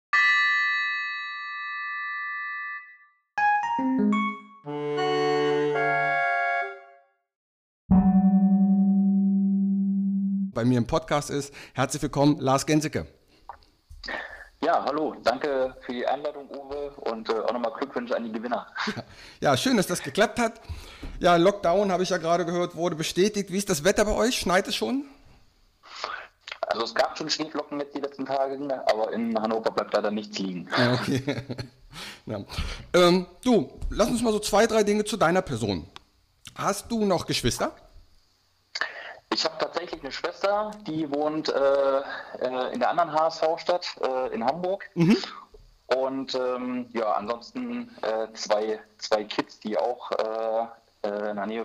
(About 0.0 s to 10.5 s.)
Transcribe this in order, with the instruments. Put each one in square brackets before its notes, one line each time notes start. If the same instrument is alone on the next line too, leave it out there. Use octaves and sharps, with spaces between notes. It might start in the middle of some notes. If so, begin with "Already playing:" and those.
[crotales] D6 A6 B6
[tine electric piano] G#5
A#5
C4
G#3
C#6
[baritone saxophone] D3
[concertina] F#4 F#6
G4 C#5 F5
[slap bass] F#3 G3